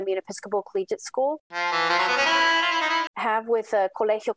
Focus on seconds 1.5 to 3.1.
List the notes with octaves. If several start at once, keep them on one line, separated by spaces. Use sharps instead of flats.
F3
E3
F3
F#3
B3
C#4
E4
F4
E4
D#4
E4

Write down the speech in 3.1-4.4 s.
have with uh, Colegio